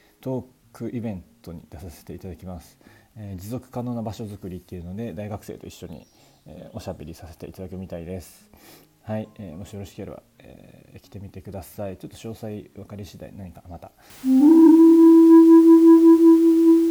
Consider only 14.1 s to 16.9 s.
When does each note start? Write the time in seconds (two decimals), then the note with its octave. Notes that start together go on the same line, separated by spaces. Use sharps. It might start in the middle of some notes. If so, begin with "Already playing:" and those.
14.24 C4
14.40 D4
14.47 E4
14.64 D4
14.70 E4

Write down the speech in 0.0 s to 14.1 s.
トークイベントに出させていただきます、えー、持続可能な場所づくりっていうので大学生と一緒に、えー、おしゃべりさせていただくみたいです。はい、えー、もしよろしければ、えー、来てみてください。ちょっと詳細分かり次第何かまた、